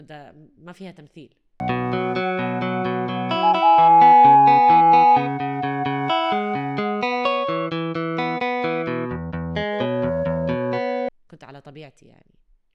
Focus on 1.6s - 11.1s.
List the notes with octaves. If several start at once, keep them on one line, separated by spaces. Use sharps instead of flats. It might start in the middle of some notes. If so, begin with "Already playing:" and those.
Already playing: B1 F#5
B2
F#3
F#3
B2
F#3
B2
F#3
E4
G#5
E4 F#5
G#5
E3
B3
C#3
B3
E3
B3
C#3 F#5
C#3
C#3
C#3
E4
G#3
C#3
G#3
B3
C#5
E3
E3
E3
B3
B3
E3
B2
E2
E2
G#3
B4
B2 C#5
E2
E2
B2
B3